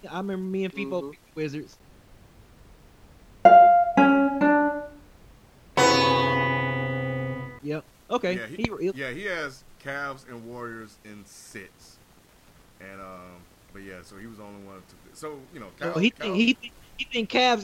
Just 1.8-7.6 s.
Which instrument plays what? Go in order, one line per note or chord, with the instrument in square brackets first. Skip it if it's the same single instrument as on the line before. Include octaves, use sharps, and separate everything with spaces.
[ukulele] F5
C#4
D4
[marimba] F#2 E4 B4 [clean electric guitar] C3 G#4 C#5 [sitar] B3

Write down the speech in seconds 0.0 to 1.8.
I remember me and FIFO Mhm. Wizards.